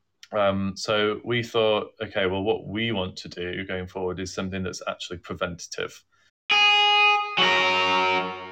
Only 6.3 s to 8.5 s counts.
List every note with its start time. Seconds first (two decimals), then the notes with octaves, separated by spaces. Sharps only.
6.51 G#4
7.38 F#3 A#4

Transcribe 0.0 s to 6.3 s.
Um, so we thought, okay, well, what we want to do going forward is something that's actually preventative.